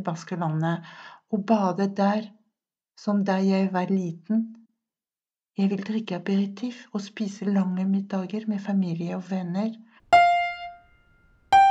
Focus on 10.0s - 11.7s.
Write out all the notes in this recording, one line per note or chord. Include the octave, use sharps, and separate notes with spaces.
F5
G5